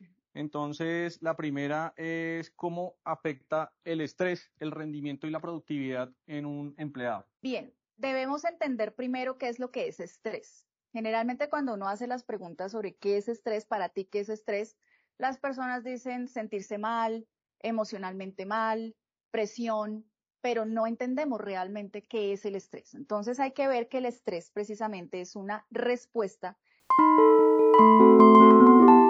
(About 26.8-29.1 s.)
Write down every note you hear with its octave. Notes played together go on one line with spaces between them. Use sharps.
C6
D#4 B5
A4
D#4
A4
B5
A3 C6
C4 F#4 A4
A3 C6
C6
C4 F#4 A4
C6
B3
C6
E4 G4
A5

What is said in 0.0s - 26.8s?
Entonces, la primera es cómo afecta el estrés, el rendimiento y la productividad en un empleado. Bien, debemos entender primero qué es lo que es estrés. Generalmente cuando uno hace las preguntas sobre qué es estrés, para ti qué es estrés, las personas dicen sentirse mal, emocionalmente mal, presión, pero no entendemos realmente qué es el estrés. Entonces hay que ver que el estrés precisamente es una respuesta